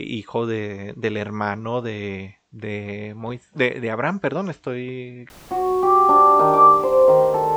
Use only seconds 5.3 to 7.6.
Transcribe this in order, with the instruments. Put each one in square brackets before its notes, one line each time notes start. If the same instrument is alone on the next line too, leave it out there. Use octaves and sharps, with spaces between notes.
[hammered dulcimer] F#4
G4
D4
D#3
D6
C5
D#3
A4